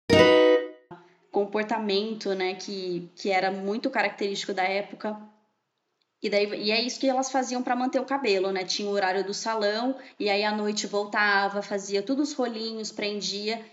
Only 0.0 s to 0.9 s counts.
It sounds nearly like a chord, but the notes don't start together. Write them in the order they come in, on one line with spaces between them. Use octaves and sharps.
A#4 D#4 F#4 B4